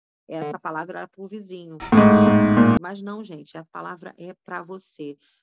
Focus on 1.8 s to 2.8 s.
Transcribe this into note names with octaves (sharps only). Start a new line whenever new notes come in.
A2
G#2
A2
A#2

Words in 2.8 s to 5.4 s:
Mas não, gente, a palavra é para você.